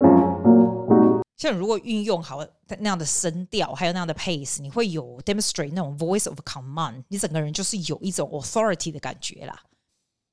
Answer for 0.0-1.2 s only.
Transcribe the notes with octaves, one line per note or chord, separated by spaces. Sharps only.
F#2 F3 G#3 C#4
A#2 F#3 A#3
C2 A#2 G#3 D#4 F#4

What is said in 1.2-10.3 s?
像如果运用好 那样的声调，还有那样的 pace，你会有 demonstrate 那种 voice of command，你整个人就是有一种 authority 的感觉啦。